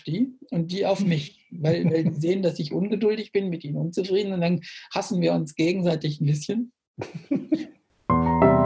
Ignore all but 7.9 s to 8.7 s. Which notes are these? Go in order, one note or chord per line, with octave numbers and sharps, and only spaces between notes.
E2 C6
A#5
C3 G3 E5